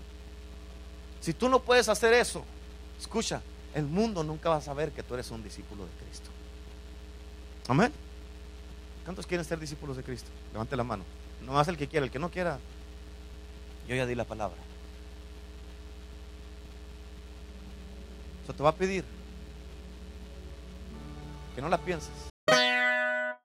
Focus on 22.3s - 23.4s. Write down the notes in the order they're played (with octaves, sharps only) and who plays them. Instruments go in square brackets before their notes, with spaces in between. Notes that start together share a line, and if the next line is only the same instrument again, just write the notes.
[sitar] B3 D#5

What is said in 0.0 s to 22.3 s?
Si tú no puedes hacer eso, escucha, el mundo nunca va a saber que tú eres un discípulo de Cristo. Amén. ¿Cuántos quieren ser discípulos de Cristo? Levante la mano. No más el que quiera, el que no quiera. Yo ya di la palabra. Eso te va a pedir que no la pienses.